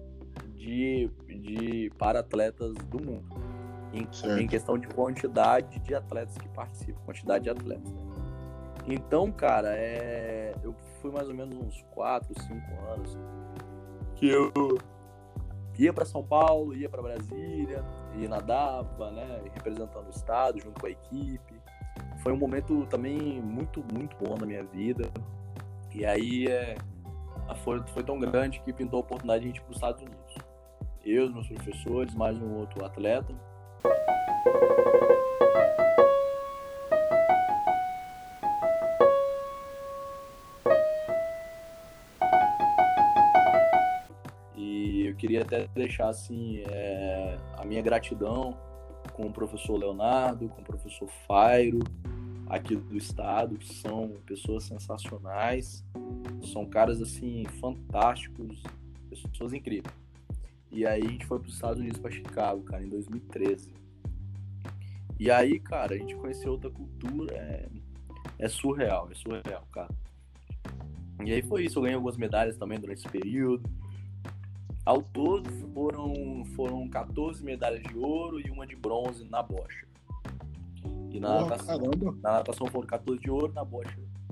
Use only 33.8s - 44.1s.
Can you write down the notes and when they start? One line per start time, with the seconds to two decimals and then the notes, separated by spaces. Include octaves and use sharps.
33.85 C#5
33.90 D#5
34.08 F#5
34.28 G#5
34.46 C5
34.54 C#5
34.62 C5
34.70 C#5
34.78 C5
34.86 C#5
34.94 C5
35.01 C#5
35.09 C5
35.41 C#5
35.55 E5
35.59 D#5
35.79 E5
35.98 C#5
36.91 D#5
37.11 E5
37.29 F#5
37.49 G#5
37.67 F#5
38.43 G#5
38.62 E5
38.82 E5
39.00 C#5
40.66 C#5
40.70 D#5
41.08 E5
42.21 F#5
42.33 F#5
42.41 G#5
42.60 G#5
42.78 F#5
42.97 G#5
43.16 G#5
43.35 F#5
43.46 F#5
43.54 E5
43.73 F#5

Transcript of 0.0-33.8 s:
de, de para atletas do mundo. Em, em, questão de quantidade de atletas que participam, quantidade de atletas. Né? Então, cara, é... eu fui mais ou menos uns 4, 5 anos que eu ia para São Paulo, ia para Brasília, e nadava, né, representando o estado junto com a equipe. Foi um momento também muito, muito bom na minha vida. E aí é, a foi, foi tão grande que pintou a oportunidade de a gente ir para os Estados Unidos. Eu, meus professores, mais um outro atleta.